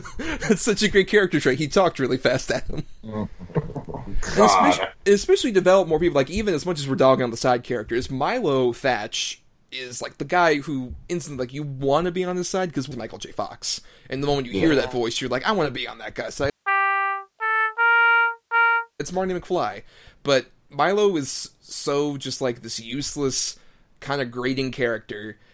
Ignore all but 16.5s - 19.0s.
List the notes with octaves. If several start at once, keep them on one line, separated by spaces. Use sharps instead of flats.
G4
A4
A#4
A#4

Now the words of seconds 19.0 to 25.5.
It's Marty McFly. But Milo is so just like this useless kind of grating character.